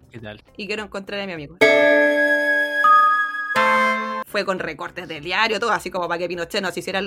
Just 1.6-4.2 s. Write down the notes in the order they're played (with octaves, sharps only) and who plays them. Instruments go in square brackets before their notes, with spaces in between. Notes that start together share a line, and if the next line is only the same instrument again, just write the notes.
[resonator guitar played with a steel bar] D4 E5 [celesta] A4 C#7 [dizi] G#6
[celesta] D#6
[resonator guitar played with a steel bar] A3 [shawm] C5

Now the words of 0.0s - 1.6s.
¿Qué tal? y quiero encontrar a mi amigo.